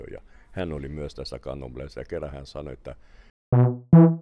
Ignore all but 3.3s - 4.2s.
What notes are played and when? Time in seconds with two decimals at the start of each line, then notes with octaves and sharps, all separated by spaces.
3.53 B2
3.93 E3